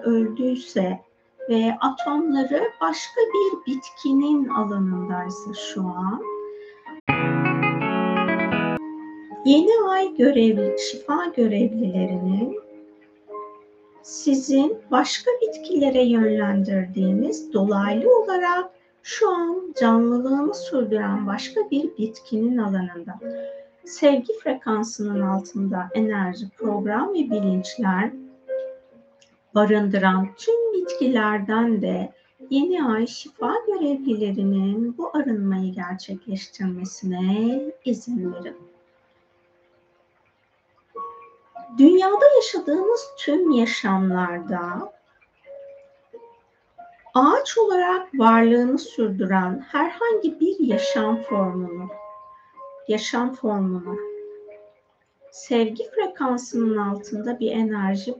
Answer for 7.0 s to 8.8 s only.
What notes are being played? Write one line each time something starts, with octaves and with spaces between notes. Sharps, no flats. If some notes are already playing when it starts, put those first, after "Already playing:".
C#3 E3 B3 G#4
F#4
G#4
F#3 A3 C#4 A4
G#4
E4
E4
E3 G#3 B3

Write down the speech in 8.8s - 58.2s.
yeni ay görev, şifa görevlilerinin sizin başka bitkilere yönlendirdiğiniz dolaylı olarak şu an canlılığını sürdüren başka bir bitkinin alanında sevgi frekansının altında enerji, program ve bilinçler barındıran tüm bitkilerden de yeni ay şifa görevlilerinin bu arınmayı gerçekleştirmesine izin verin. Dünyada yaşadığımız tüm yaşamlarda ağaç olarak varlığını sürdüren herhangi bir yaşam formunu, yaşam formunu sevgi frekansının altında bir enerji